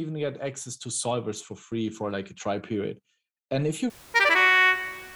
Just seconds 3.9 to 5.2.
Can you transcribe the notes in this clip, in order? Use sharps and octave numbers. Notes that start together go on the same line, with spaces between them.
A#4
G4
D5
E4
F#4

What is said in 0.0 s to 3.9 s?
even get access to solvers for free for like a try period. And if you